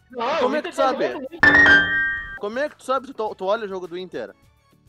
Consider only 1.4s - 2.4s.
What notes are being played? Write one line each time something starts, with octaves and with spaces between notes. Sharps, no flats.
A6
A#6
G6